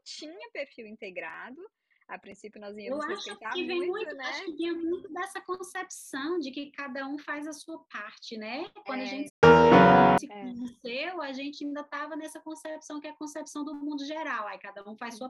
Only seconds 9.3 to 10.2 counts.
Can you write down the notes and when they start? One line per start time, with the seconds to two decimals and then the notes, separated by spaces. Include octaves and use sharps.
9.43 E2 A#4
9.71 C#3 F#3 B3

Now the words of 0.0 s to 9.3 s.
tinha perfil integrado. A princípio nós íamos Eu acho que vem muito, muito né? Acho que vem muito dessa concepção de que cada um faz a sua parte, né? Quando é, a gente